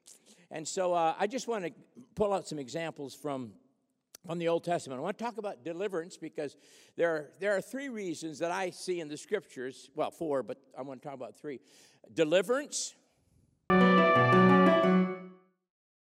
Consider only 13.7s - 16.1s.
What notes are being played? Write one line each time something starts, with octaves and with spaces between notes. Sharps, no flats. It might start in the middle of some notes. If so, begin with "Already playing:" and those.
Already playing: F#3 D5
B3
E4
B2
F#3
C#4
E4
F#3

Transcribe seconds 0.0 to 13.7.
And so uh, I just want to pull out some examples from, from the Old Testament. I want to talk about deliverance because there are, there are three reasons that I see in the scriptures. Well, four, but I want to talk about three deliverance,